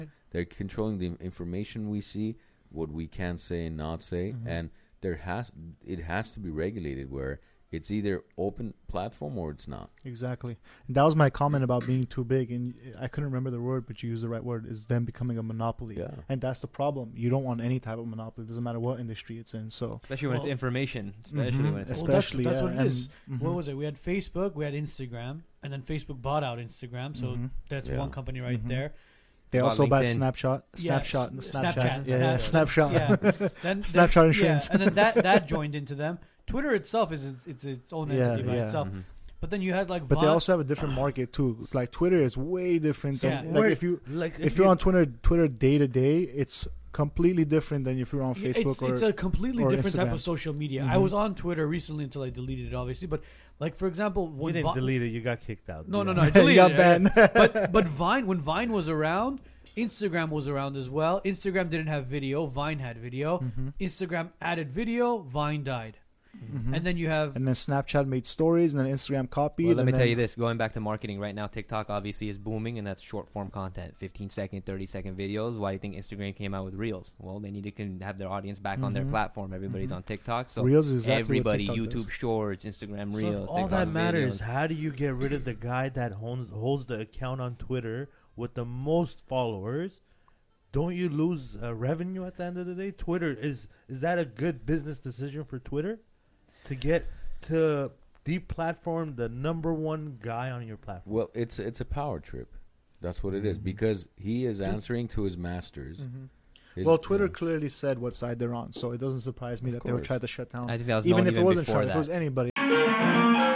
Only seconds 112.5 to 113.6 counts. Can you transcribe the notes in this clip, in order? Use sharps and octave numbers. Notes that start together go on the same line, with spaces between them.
C#4
A#4 G5
A3
B2 F3
A#3
C5 G#5